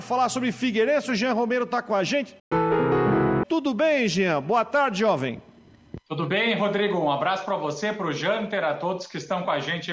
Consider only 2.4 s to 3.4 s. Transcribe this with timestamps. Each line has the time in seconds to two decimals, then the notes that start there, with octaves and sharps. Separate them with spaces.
2.51 E3 A4 B4
2.71 G#4 A#4
2.79 C3
2.92 F#4 G#4
3.06 C#2
3.12 E4 F#4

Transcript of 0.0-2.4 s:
falar sobre Figueirense, o Jean Romero está com a gente.